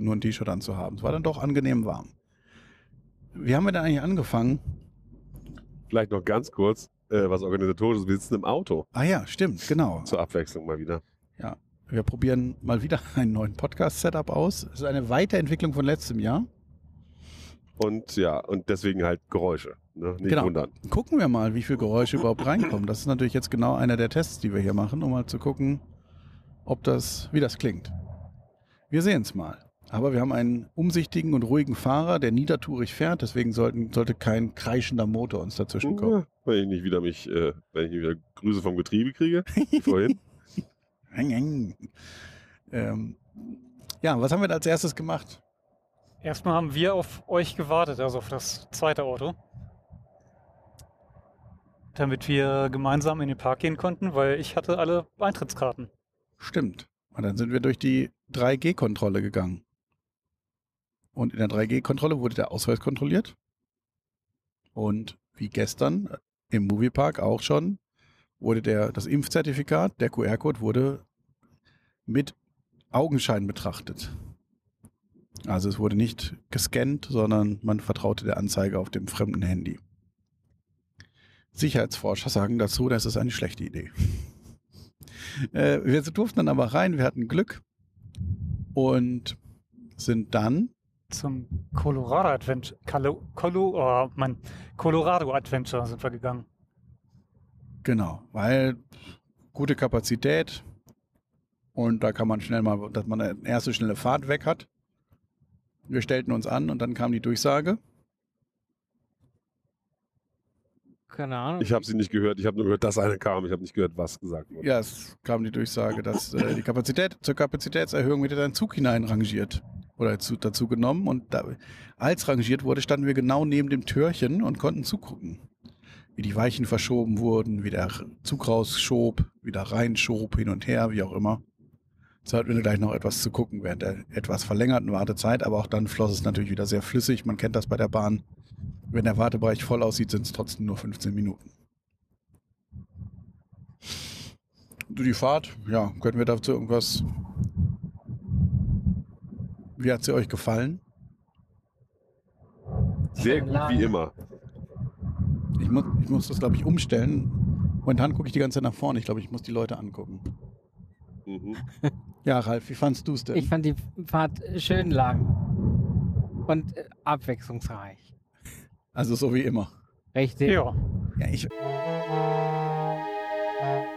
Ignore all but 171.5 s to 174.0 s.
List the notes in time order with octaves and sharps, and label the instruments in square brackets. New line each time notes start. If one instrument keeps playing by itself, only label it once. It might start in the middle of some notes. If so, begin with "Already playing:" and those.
Already playing: [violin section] E4 A4 E5
[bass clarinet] C#3
E3
D#3
[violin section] D#4 G#4 D#5
[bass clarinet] C#3